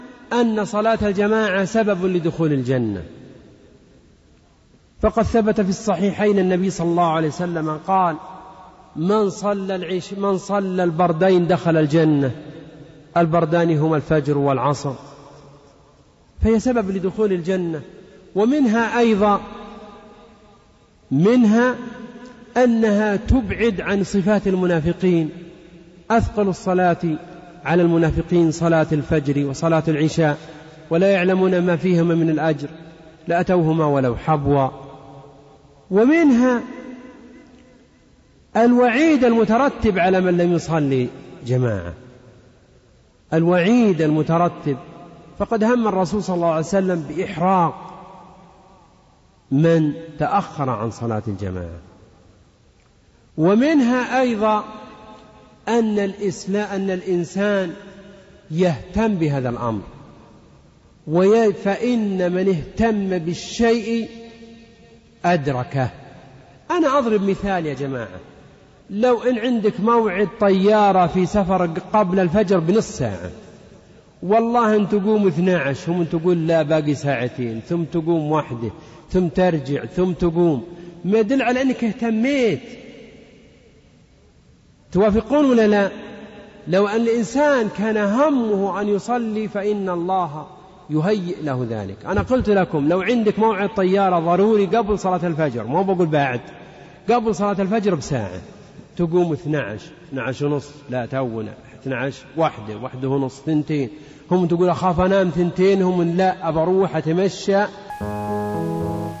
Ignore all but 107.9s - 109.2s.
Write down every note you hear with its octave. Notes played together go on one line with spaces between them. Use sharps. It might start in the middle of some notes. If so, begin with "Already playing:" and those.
Already playing: G#5
G#2
G#3
E3
G#2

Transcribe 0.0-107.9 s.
أن صلاة الجماعة سبب لدخول الجنة. فقد ثبت في الصحيحين النبي صلى الله عليه وسلم قال من صلى العش من صلى البردين دخل الجنة البردان هما الفجر والعصر. فهي سبب لدخول الجنة ومنها أيضا منها أنها تبعد عن صفات المنافقين أثقل الصلاة على المنافقين صلاة الفجر وصلاة العشاء ولا يعلمون ما فيهما من الأجر لأتوهما ولو حبوا ومنها الوعيد المترتب على من لم يصلي جماعة. الوعيد المترتب. فقد هم الرسول صلى الله عليه وسلم بإحراق من تأخر عن صلاة الجماعة. ومنها أيضا أن الإسلام أن الإنسان يهتم بهذا الأمر. فإن من اهتم بالشيء أدركه. أنا أضرب مثال يا جماعة. لو إن عندك موعد طيارة في سفر قبل الفجر بنص ساعة. والله أن تقوم 12 ثم تقول لا باقي ساعتين ثم تقوم واحدة ثم ترجع ثم تقوم. ما يدل على أنك اهتميت. توافقون ولا لا؟ لو أن الإنسان كان همه أن يصلي فإن الله يهيئ له ذلك. أنا قلت لكم لو عندك موعد طيارة ضروري قبل صلاة الفجر مو بقول بعد قبل صلاة الفجر بساعة تقوم 12 12 ونص لا تونا 12 واحدة واحدة ونص ثنتين. هم تقول أخاف أنام ثنتين هم لا أبى أروح أتمشى